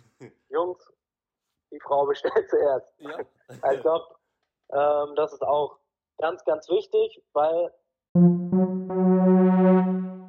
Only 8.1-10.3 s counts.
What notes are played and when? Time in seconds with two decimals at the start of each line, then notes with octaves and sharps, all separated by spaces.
8.15 F3
8.52 F#3
8.90 F#3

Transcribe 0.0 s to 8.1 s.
Jungs, die Frau bestellt zuerst. Ja. ich glaube, ähm, das ist auch ganz, ganz wichtig, weil